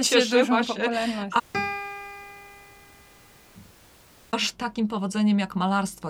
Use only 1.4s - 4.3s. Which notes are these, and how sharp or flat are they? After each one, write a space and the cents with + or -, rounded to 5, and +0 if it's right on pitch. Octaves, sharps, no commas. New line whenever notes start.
G4 +45